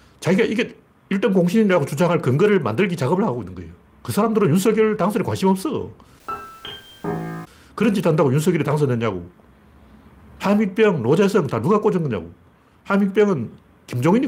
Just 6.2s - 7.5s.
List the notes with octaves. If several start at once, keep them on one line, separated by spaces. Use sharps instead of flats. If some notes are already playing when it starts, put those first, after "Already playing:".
E6
G7
A1